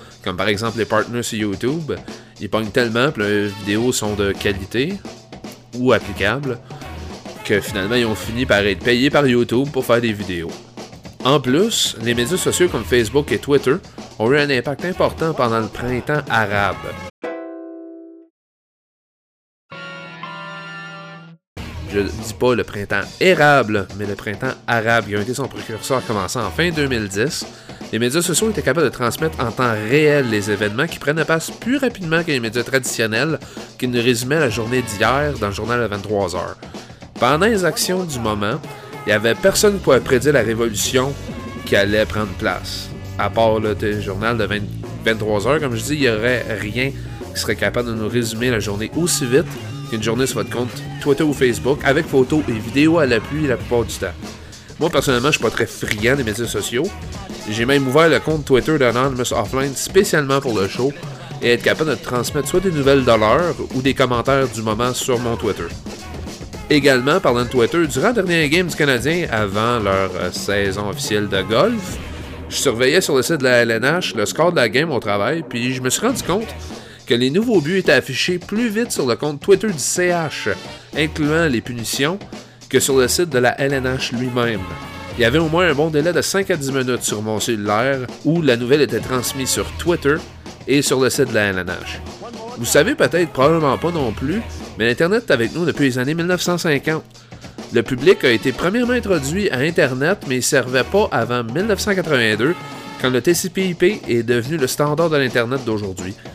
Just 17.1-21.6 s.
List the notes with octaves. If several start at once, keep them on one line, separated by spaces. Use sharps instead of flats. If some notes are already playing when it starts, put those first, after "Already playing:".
E4 G4 B4 C5 E5 F#5
E3 F#3 B3 F#4 C#5 F6
G3 D5 B5 C6 F6